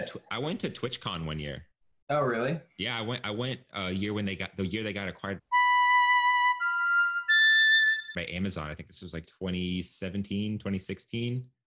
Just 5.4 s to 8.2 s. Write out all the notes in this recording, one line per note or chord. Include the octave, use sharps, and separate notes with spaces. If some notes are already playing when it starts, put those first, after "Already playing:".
B5
F6
A6